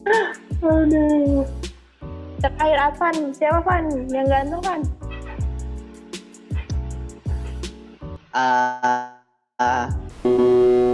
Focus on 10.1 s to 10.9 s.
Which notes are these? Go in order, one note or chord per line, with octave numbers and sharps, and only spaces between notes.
B2
B2